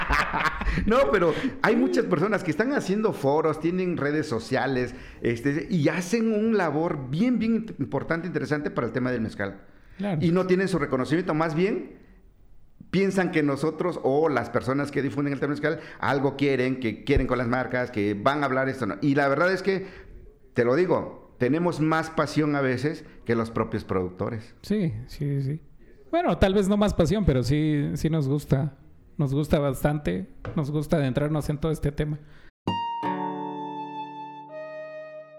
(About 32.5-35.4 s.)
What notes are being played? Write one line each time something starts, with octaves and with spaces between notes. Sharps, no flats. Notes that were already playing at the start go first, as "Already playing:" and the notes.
A#5
D3 F#3 A5
D#5